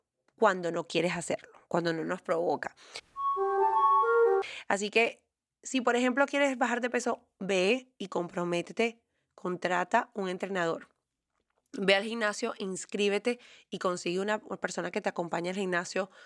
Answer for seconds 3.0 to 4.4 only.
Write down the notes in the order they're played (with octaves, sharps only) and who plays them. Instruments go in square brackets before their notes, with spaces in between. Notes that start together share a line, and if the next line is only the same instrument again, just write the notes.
[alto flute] C#6
G4
A5
C#6
A#4
G4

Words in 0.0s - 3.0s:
cuando no quieres hacerlo, cuando no nos provoca.